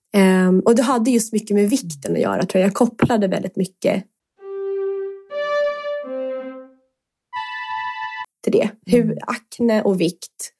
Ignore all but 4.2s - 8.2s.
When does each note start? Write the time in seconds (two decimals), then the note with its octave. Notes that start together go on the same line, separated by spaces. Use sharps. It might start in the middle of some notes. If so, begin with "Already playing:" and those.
4.41 G4
5.33 D5
6.04 C4
7.33 A5 B5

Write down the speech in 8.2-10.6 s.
till det. Hur Mm. akne och vikt.